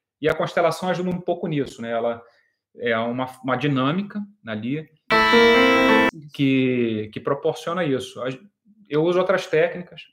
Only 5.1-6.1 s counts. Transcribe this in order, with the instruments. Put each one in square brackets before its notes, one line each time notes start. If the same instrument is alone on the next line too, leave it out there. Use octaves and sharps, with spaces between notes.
[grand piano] A3 [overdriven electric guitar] E4
[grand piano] A#3
C4
C4
A3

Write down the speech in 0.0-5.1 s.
E a constelação ajuda um pouco nisso, né? Ela é uma, uma dinâmica ali